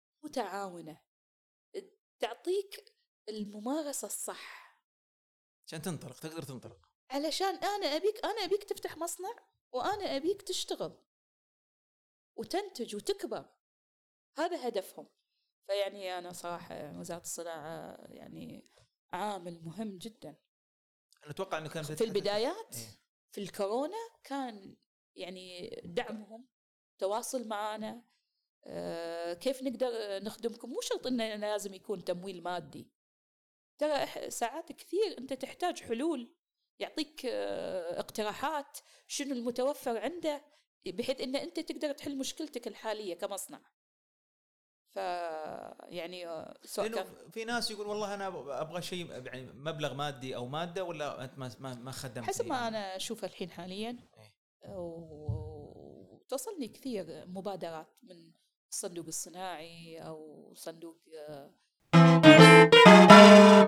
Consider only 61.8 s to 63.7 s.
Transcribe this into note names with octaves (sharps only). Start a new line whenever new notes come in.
E3 C4
G#2 D3 D#4
E3 C4 A4
A#4 B4
F#3 F4 G#4
G3 A3 D#5